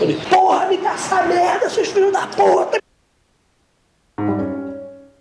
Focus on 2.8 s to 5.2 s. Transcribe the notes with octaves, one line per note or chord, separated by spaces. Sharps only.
G#2
G3
C#4